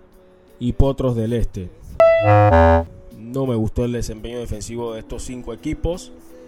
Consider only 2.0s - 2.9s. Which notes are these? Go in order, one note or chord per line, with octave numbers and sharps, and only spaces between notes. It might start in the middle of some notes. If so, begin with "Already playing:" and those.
Already playing: E5
G#2
E2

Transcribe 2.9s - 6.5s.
No me gustó el desempeño defensivo de estos cinco equipos.